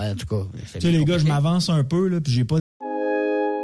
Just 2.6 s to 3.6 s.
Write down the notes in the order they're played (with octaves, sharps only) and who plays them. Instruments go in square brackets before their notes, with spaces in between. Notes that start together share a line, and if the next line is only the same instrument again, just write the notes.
[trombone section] C4 D#4 G#4 [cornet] G#5